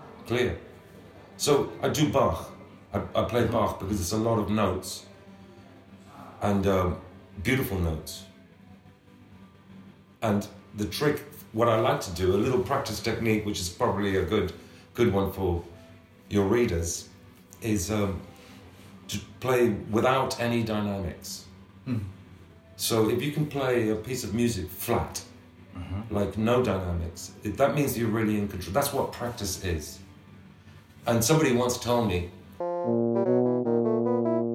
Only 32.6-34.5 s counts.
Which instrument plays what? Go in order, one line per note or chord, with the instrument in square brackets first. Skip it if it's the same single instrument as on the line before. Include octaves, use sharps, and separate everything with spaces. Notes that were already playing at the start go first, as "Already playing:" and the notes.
Already playing: [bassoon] F3
[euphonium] A#2
[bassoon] G3
[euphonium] B2 [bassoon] F#3
[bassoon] E3
[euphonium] A#2 [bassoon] D#3
[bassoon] A3
B3
E4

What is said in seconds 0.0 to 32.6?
clear. So I do Bach. I, I play Bach because it's a lot of notes and um, beautiful notes. And the trick, what I like to do, a little practice technique, which is probably a good good one for your readers, is um, to play without any dynamics. Hmm. So if you can play a piece of music flat, uh-huh. like no dynamics, it, that means you're really in control. That's what practice is. And somebody once told me,